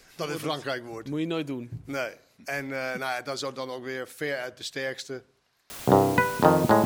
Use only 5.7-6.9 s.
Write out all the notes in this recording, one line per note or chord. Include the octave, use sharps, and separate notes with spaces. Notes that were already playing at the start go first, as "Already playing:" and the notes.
C2 G2
B4
F2 D#3
A2 G#3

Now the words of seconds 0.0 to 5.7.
dat het Frankrijk wordt. Moet je nooit doen. Nee. En eh, nou ja, dat is ook dan ook weer ver uit de sterkste